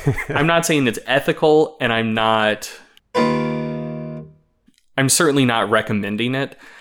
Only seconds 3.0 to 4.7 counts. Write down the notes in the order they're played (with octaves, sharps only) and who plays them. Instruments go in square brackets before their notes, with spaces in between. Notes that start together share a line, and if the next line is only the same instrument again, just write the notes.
[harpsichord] D#2 D#3 F4 B4